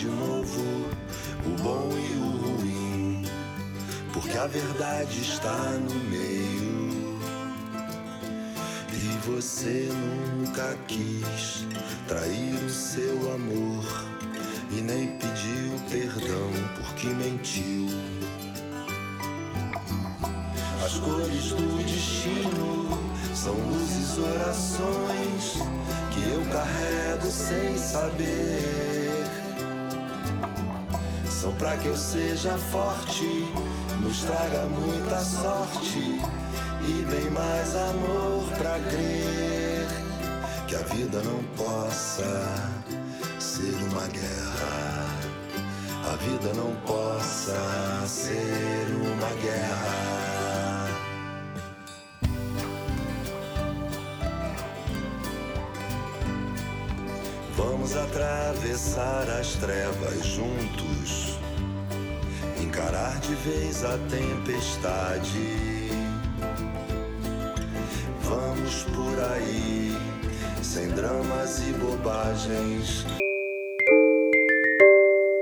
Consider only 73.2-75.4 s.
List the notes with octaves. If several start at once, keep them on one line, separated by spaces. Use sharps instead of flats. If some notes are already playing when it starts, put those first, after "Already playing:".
Already playing: G4 D5 D7 D#7
C7
D#4 A4 C5 D7
C7
A6
A#6
G4 D5 C7